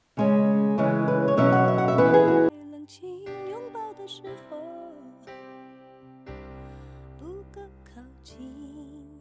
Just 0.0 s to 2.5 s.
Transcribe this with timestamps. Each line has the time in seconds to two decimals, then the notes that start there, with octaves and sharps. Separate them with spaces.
0.17 C#3 G#3 C#4
0.78 C#3 E3 G#3 C#4
1.08 B4
1.28 C#5
1.37 B2 F#3 C#4 E5
1.52 F#5
1.68 E5
1.78 F#5
1.88 E5
1.98 E3 B3 B4
2.14 G#4
2.28 F#4